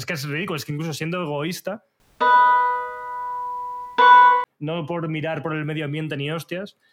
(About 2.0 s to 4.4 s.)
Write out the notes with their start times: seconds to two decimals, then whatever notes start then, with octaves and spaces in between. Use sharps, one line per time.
2.20 B4 D#5
3.98 B4 C5 A#5 C#6